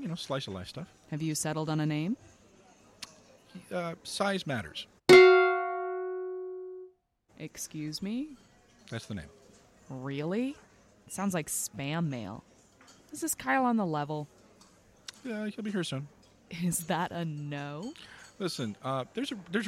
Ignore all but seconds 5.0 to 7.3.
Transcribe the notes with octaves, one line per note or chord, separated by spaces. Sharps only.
F#4 F5